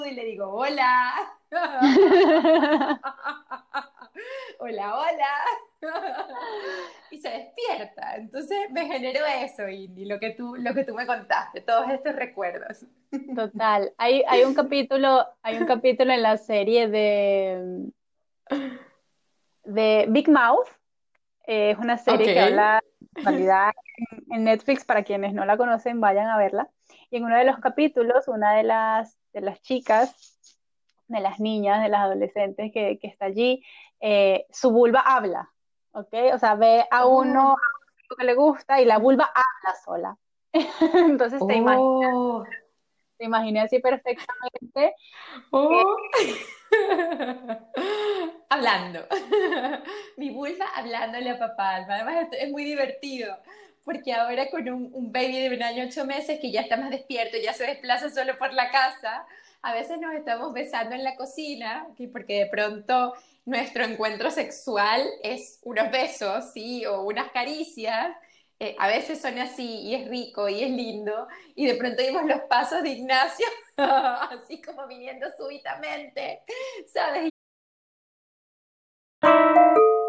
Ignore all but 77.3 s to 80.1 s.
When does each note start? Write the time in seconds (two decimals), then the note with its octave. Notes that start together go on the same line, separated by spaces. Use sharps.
79.23 D#4 E4 D5 E5 C6 D6
79.56 F5
79.76 A4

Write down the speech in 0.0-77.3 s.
y le digo, hola. hola, hola. y se despierta. Entonces me generó eso, Indy, lo que tú, lo que tú me contaste, todos estos recuerdos. Total. Hay, hay un capítulo, hay un capítulo en la serie de, de Big Mouth. Eh, es una serie que habla de sexualidad en, en Netflix. Para quienes no la conocen, vayan a verla. Y en uno de los capítulos, una de las, de las chicas de las niñas, de las adolescentes que, que está allí, eh, su vulva habla, ¿ok? O sea, ve a oh. uno que le gusta y la vulva habla sola. Entonces te imaginas, oh. Te imaginas así perfectamente. Oh. Hablando. Mi vulva hablándole a papá. Además es muy divertido porque ahora con un, baby de un año ocho meses que ya está más despierto, ya se desplaza solo por la casa, a veces nos estamos besando en la cocina, porque de pronto nuestro encuentro sexual es unos besos, ¿sí? O unas caricias. Eh, a veces son así y es rico y es lindo. Y de pronto vimos los pasos de Ignacio, así como viniendo súbitamente, ¿sabes?